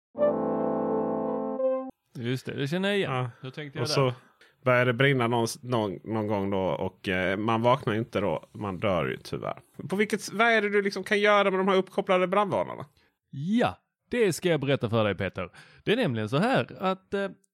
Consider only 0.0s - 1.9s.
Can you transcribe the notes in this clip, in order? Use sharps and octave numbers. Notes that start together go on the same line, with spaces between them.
G2 E3 A3 C4 D5
C5
A4
B4
C4 C5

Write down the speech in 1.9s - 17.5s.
Just det, det känner jag igen. Ja. Tänkte jag Och där? så började det brinna någon, någon, någon gång då. Och eh, man vaknar inte då. Man dör ju tyvärr. På vilket, vad är det du liksom kan göra med de här uppkopplade brandvarnarna? Ja, det ska jag berätta för dig Peter. Det är nämligen så här att eh,